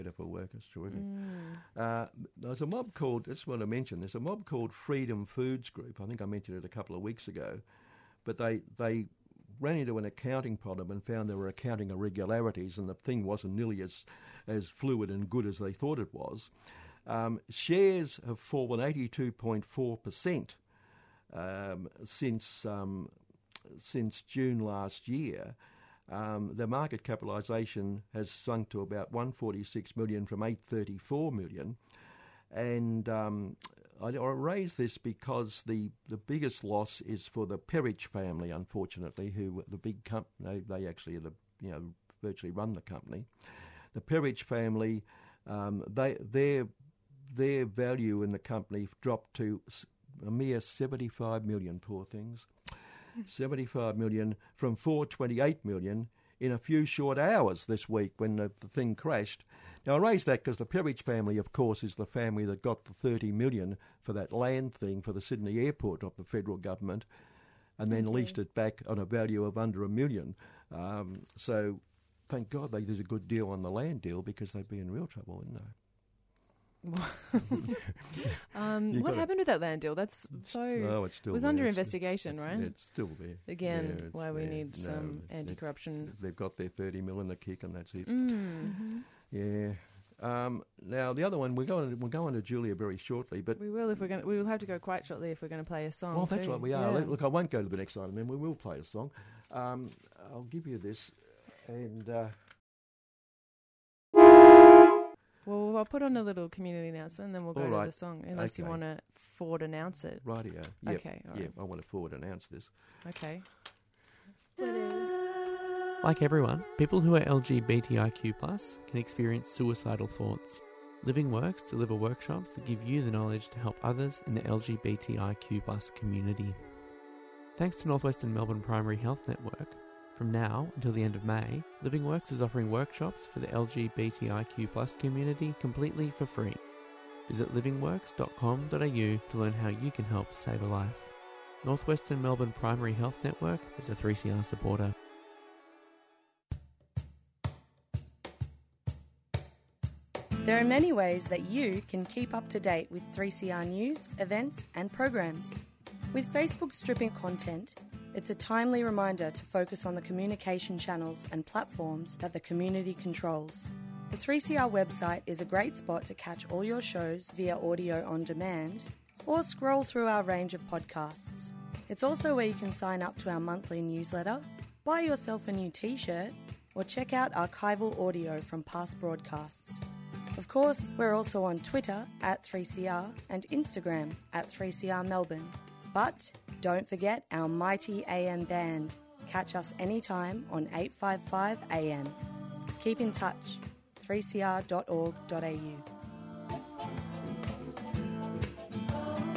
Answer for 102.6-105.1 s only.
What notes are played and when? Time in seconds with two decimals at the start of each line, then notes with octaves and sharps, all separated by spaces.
104.16 E4 F4 G#4